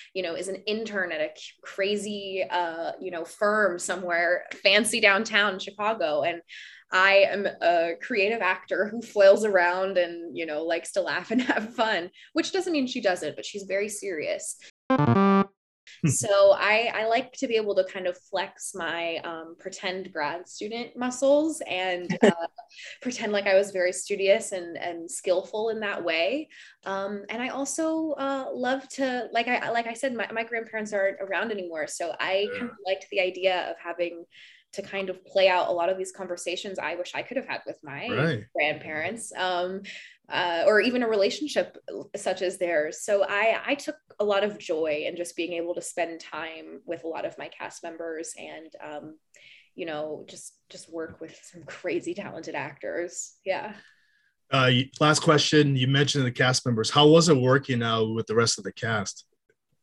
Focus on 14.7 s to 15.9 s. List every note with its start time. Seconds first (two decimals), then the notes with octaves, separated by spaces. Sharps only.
14.90 C4
14.98 D3
15.07 A#2
15.15 G3